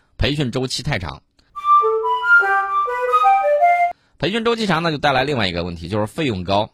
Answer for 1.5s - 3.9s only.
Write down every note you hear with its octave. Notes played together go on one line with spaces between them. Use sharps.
D6
A4
B5
F6
G4
D6
B4
D#6
G5
D5
F5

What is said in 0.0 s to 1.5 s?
培训周期太长，